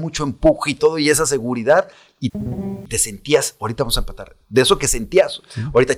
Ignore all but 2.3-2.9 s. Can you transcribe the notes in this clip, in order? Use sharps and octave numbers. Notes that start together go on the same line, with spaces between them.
G#3
C3
B2
F#3
G3